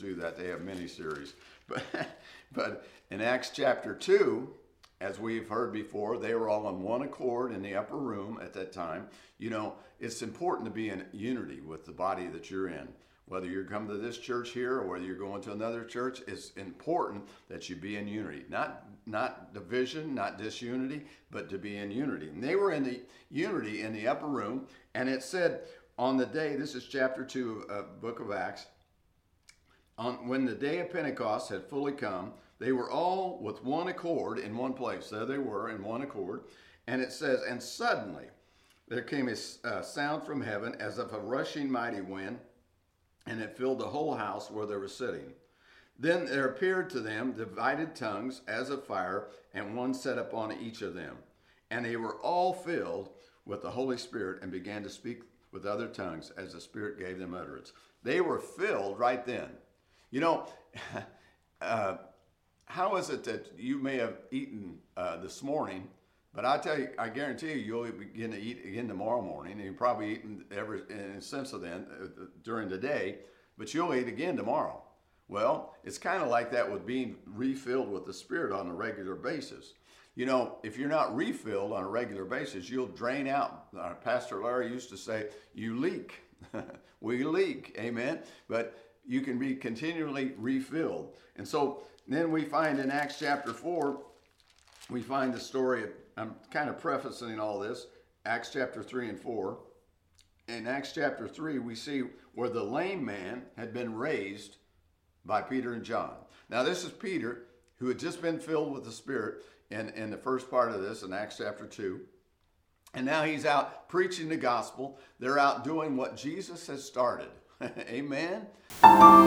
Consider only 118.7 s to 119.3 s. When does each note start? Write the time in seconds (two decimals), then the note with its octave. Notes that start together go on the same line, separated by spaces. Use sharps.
118.83 G3 E4 C5 A5
119.01 D6